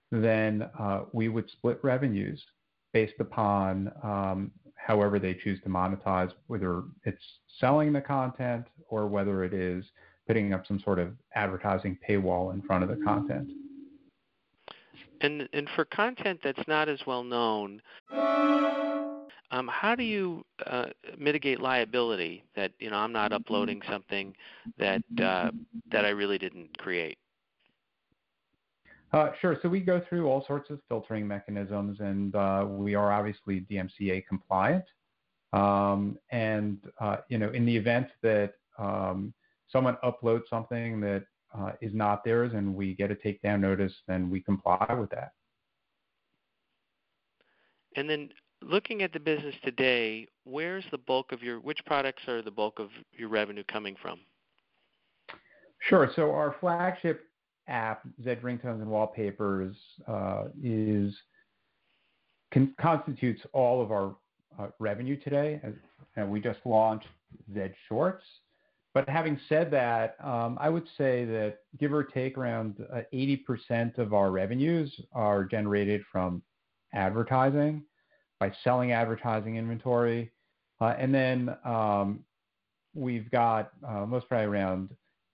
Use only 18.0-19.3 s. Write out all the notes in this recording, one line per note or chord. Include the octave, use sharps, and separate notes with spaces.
C#4 D4 E5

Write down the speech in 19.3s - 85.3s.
um, how do you uh, mitigate liability? That you know, I'm not uploading something that uh, that I really didn't create. Uh, sure. So we go through all sorts of filtering mechanisms, and uh, we are obviously DMCA compliant. Um, and uh, you know, in the event that um, someone uploads something that uh, is not theirs, and we get a takedown notice, then we comply with that. And then, looking at the business today, where's the bulk of your which products are the bulk of your revenue coming from? Sure. So our flagship app, Zedge Ringtones and Wallpapers, uh, is con- constitutes all of our uh, revenue today. And we just launched Zedge Shorts. But having said that, um, I would say that give or take around uh, 80% of our revenues are generated from advertising by selling advertising inventory. Uh, and then um, we've got uh, most probably around